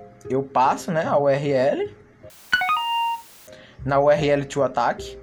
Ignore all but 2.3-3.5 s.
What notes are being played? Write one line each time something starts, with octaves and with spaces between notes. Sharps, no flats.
F#6
F#5
D#6
A#5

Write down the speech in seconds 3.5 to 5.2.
na URL to Attack,